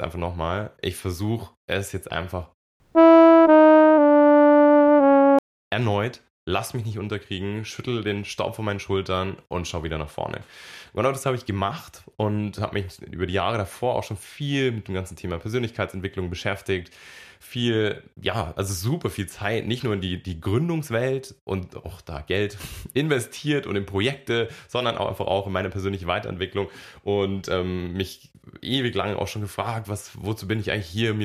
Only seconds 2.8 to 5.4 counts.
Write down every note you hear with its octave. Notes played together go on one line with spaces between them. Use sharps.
E4
D#4
D4
C#4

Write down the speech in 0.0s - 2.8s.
einfach nochmal, ich versuche es jetzt einfach